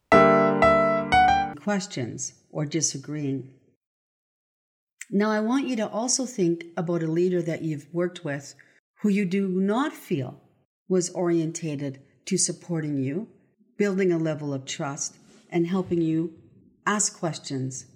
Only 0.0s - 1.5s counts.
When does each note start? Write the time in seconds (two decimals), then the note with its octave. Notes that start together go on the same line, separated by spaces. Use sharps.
0.12 D3 G3 A#3 E5
0.62 E5
1.12 F#5
1.28 G5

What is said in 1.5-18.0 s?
questions, or disagreeing. Now, I want you to also think about a leader that you've worked with who you do not feel was orientated to supporting you, building a level of trust, and helping you ask questions,